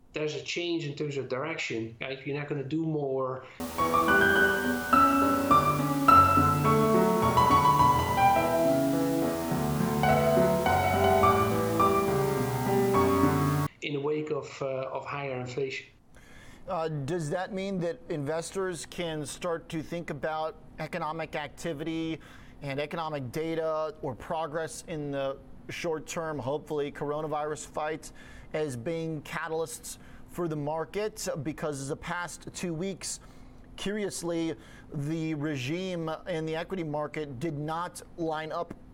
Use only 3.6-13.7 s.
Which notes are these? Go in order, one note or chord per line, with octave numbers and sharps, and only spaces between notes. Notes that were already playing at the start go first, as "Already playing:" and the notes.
Already playing: E2
E3 C#6
D6
G3 F#6
G6
E2 F#6
E2
C#4 E6
G2
D3 D6
C#4
F#1 E6
D3
A3 C#6
F#3
E1 C#6
B5
D3 C#6
B5
E1 B5
B5
E1
G5
E3 E5
C#3
E3
E2
D2
D2
F#5
B3 E5
F#3
F#1 F#5
E5
G3
F#5
A1 D6
E3
G3 D6
C#2
B2
G3
F#2 C#6
D3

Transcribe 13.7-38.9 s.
in the wake of, uh, of higher inflation. Uh, does that mean that investors can start to think about economic activity and economic data or progress in the short term, hopefully, coronavirus fight as being catalysts for the market? Because the past two weeks, curiously, the regime in the equity market did not line up